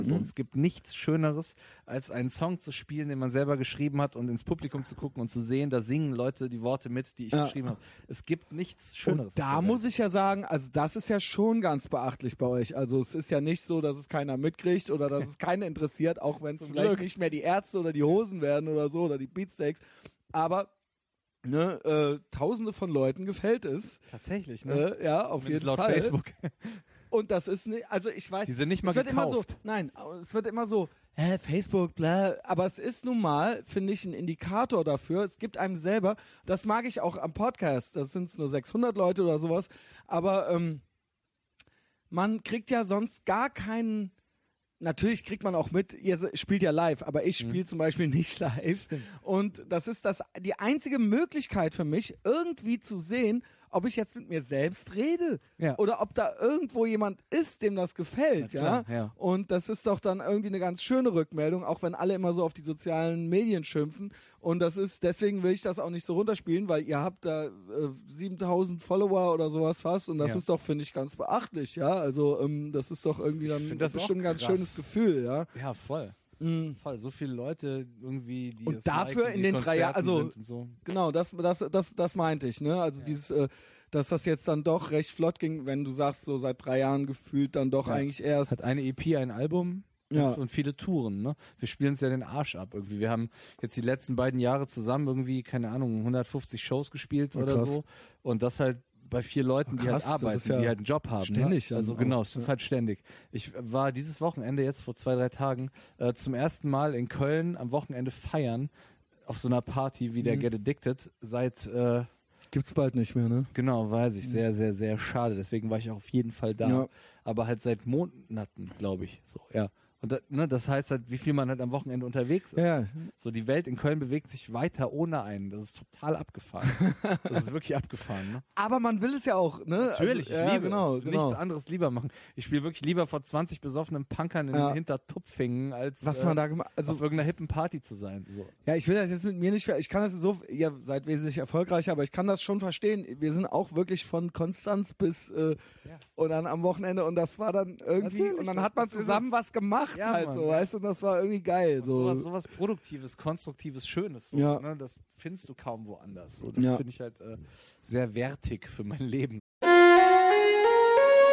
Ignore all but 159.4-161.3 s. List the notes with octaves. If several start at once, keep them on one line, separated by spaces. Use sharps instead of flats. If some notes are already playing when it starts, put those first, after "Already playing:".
F4
F#4
G#4
A#4
C#5